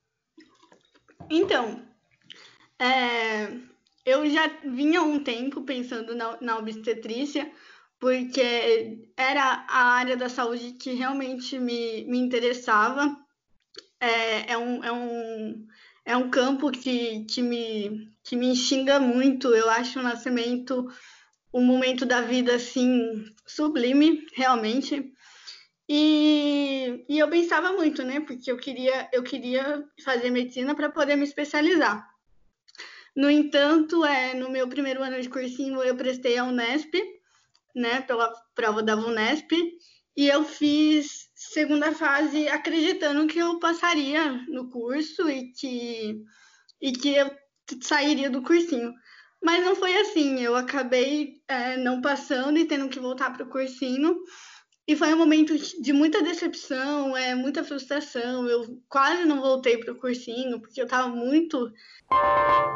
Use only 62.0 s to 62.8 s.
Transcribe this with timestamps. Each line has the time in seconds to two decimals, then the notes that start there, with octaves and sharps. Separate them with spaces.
62.11 C4 G4 A#4 D5 G5 C6
62.24 C6
62.37 C6
62.49 C6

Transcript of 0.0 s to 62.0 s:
Então, é, eu já vinha um tempo pensando na, na obstetrícia, porque era a área da saúde que realmente me, me interessava. É, é, um, é, um, é um campo que, que, me, que me xinga muito. Eu acho o nascimento um momento da vida assim sublime, realmente. E, e eu pensava muito, né? Porque eu queria, eu queria fazer medicina para poder me especializar. No entanto, é, no meu primeiro ano de cursinho, eu prestei a Unesp, né, pela prova da Unesp, e eu fiz segunda fase acreditando que eu passaria no curso e que, e que eu sairia do cursinho. Mas não foi assim, eu acabei é, não passando e tendo que voltar para o cursinho. E foi um momento de muita decepção, é, muita frustração. Eu quase não voltei para o cursinho, porque eu estava muito